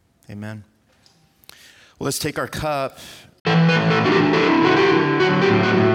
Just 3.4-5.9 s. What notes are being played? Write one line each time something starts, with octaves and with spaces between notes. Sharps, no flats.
E3 A4
B4
A3
A4
D4 F#4
G4
E4 A4
D3 F#4
G4
D3
F#3 F#4
G4
A2
F#4
A2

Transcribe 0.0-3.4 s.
amen. Well, let's take our cup